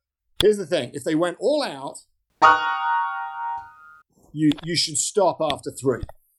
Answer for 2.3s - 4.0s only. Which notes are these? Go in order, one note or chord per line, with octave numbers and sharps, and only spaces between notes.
G5 A#5 C#6 D#6 F6 F#6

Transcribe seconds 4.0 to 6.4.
you, you should stop after three.